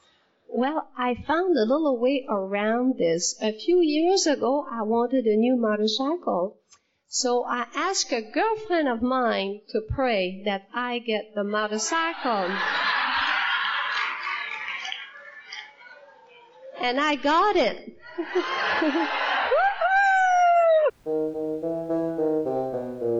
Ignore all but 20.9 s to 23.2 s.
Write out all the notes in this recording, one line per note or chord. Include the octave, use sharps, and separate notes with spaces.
D#3
D#3
E3
E3
D#3
C3
B2
A#2